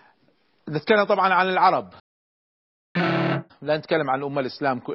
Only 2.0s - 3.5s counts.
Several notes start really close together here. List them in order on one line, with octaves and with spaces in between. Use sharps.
F3 F#4 E4 C#3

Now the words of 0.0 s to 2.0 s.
نتكلم طبعا عن العرب.